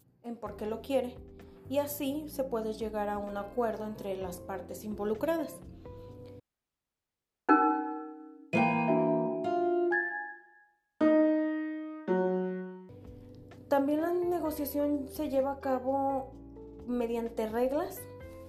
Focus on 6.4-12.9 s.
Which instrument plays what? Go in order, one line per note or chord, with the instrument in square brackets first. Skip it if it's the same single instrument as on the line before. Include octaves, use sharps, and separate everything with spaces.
[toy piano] C#4 D#4 A#4
[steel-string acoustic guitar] E3 A#3 G5 [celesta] D#7
[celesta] D4 F#4 E5
[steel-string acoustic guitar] F4
[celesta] G#5 G#6 A6
[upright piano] D#4
F#3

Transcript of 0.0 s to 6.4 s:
en por qué lo quiere y así se puede llegar a un acuerdo entre las partes involucradas.